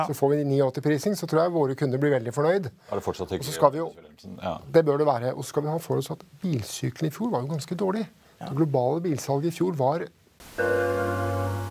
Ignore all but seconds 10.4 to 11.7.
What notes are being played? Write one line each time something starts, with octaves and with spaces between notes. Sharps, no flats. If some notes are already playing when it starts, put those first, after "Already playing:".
G2 A#3 C#4 F4 A#4 B4 F#6